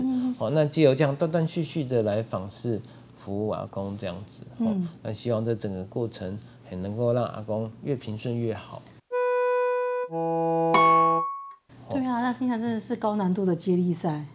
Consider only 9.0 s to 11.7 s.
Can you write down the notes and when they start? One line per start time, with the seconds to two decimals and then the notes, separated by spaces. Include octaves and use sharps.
9.12 B4
10.10 E3
10.74 C#6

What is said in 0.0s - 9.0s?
嗯、哦，那借由这样断断续续的来访视服务阿公这样子。哦，嗯、那希望这整个过程很能够让阿公越平顺越好。